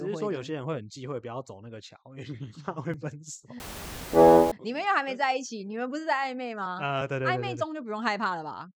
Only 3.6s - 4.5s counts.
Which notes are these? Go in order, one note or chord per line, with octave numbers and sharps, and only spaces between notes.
E2 E3